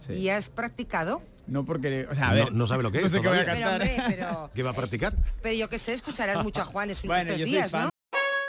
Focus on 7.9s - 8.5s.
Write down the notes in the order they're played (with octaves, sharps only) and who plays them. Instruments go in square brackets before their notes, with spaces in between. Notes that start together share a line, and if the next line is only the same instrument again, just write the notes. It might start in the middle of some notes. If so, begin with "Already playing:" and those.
[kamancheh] C#5